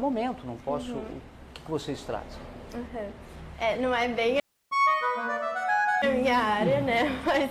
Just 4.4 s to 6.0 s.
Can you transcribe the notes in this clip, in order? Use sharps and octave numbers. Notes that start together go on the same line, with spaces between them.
C#6
D#5
B4
A#3
D5
E5
F#5
G#5
F#5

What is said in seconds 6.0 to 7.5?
a minha área, né? Mas